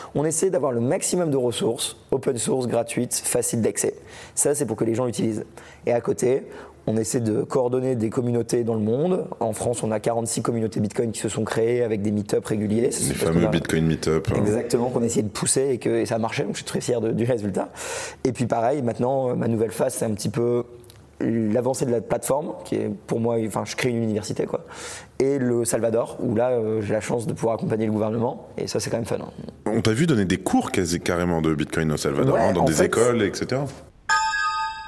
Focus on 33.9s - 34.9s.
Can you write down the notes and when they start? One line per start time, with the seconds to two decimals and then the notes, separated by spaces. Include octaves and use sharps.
34.09 A5 D#6 G6 G#6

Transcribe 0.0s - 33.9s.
on essaie d'avoir le maximum de ressources, open source, gratuites, faciles d'accès. Ça, c'est pour que les gens l'utilisent. Et à côté, On essaie de coordonner des communautés dans le monde. En France, on a 46 communautés Bitcoin qui se sont créées avec des meet-up réguliers. Les fameux Bitcoin meet-up. Hein. Exactement, qu'on a essayé de pousser et que ça a marché. Donc je suis très fier du résultat. Et puis pareil, maintenant, ma nouvelle phase, c'est un petit peu l'avancée de la plateforme, qui est pour moi, enfin, je crée une université, quoi, et le Salvador, où là, euh, j'ai la chance de pouvoir accompagner le gouvernement, et ça, c'est quand même fun. Hein. On t'a vu donner des cours quasi carrément de Bitcoin au Salvador, hein, dans des écoles, etc.